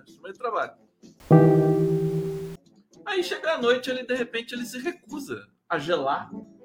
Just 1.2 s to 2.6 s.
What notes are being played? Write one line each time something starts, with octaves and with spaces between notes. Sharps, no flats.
D#3 E3 G4